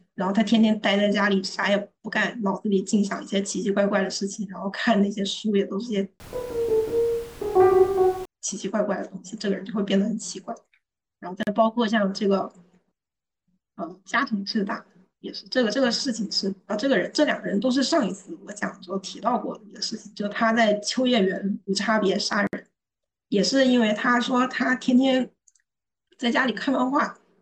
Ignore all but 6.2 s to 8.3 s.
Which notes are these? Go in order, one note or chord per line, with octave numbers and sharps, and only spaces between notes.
B4
A#4
A4
A#4
G#4
F#4
G4
F#4
G4
F#4